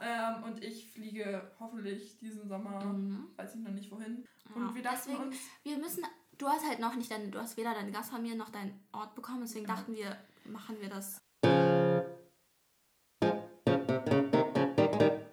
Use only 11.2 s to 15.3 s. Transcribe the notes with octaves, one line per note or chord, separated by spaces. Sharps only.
C#3 F3
F3 G#3
C#3 F3
C3
D#3
C#3
C3 D#3
C#3 F3
D#3 G3
G#3
D#3 G3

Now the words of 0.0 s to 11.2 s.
Ähm, und ich fliege hoffentlich diesen Sommer, weiß ich noch nicht wohin. Und Mhm. Ja, wir dachten deswegen- uns, Wir müssen. Du hast halt noch nicht deine, du hast weder deine Gastfamilie noch deinen Ort bekommen, deswegen Ja. dachten wir, machen wir das.